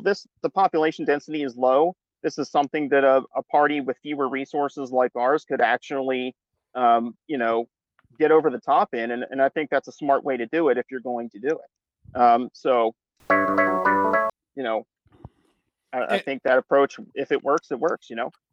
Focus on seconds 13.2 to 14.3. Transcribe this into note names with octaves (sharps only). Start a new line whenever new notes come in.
G2 C#5 E5
G2
C#5 E5
F#3
G2 B4 D5
A3
C#5 E5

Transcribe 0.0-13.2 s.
this the population density is low this is something that a, a party with fewer resources like ours could actually um, you know get over the top in and, and i think that's a smart way to do it if you're going to do it um, so